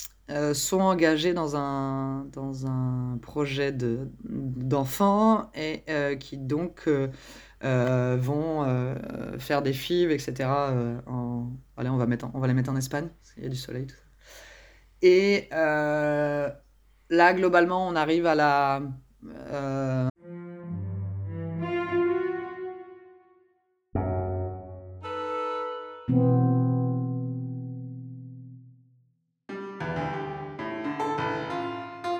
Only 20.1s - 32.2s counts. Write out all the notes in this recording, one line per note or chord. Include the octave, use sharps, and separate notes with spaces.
F3
G2
E3
F4
F#4
F#2
D#4 A4 B4
B2 E3 B3 C4
G3
E2
D2
G4
A2
D3
A4
A1
F4
F4